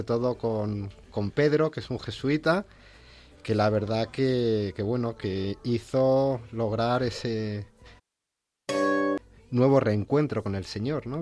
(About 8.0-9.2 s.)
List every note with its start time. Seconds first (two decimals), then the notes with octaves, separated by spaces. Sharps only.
8.69 G2 C#5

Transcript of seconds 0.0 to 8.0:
todo con, con Pedro que es un jesuita que la verdad que, que bueno que hizo lograr ese